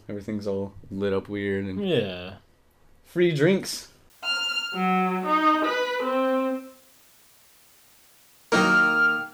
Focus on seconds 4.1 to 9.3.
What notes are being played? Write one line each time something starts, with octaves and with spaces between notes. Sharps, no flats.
F6
F#3
D#4
B4
C4
D#3 F#3 A#3 D#4 A#4 F6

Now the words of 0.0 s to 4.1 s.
Everything's all lit up weird and Yeah. free drinks.